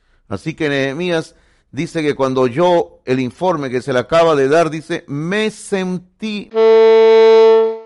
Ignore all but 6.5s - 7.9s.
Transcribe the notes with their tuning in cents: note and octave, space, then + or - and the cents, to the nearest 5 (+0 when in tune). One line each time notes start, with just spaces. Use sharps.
A3 +25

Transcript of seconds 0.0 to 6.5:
Así que Nehemías dice que cuando oyó el informe que se le acaba de dar, dice, me sentí,